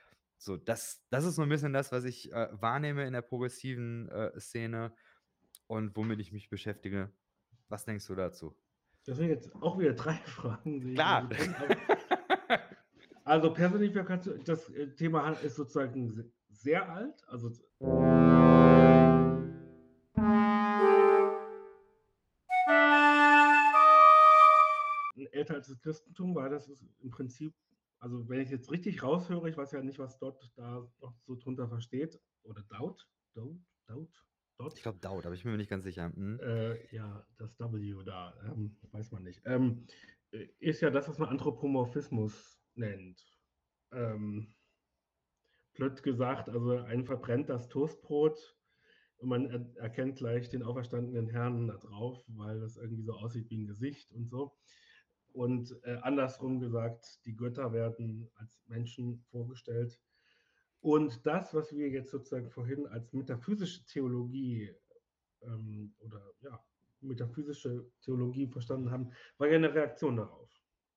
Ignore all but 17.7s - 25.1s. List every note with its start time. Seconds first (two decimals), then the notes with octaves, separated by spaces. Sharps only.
17.83 E2 C3
20.18 G#3 A3
20.77 G4 A4
22.50 F#5
22.68 D4 E5
22.90 A5
23.74 D#5 D6